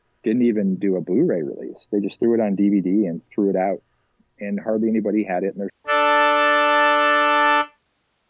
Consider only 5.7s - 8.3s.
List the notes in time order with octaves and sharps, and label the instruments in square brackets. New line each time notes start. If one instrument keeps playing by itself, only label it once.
[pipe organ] D4 A4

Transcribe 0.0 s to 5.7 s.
didn't even do a Blu-ray release. They just threw it on DVD and threw it out, and hardly anybody had it in their